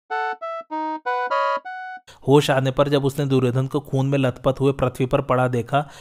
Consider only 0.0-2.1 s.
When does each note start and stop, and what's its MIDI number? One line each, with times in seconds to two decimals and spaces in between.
0.11 0.32 69
0.11 0.32 78
0.42 0.60 76
0.71 0.96 63
1.06 1.26 71
1.06 1.26 78
1.31 1.56 73
1.31 1.56 75
1.31 1.56 83
1.31 1.56 89
1.65 1.96 78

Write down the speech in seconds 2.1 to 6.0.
होश आने पर जब उसने दुर्योधन को खून में लथपथ हुए पृथ्वी पर पड़ा देखा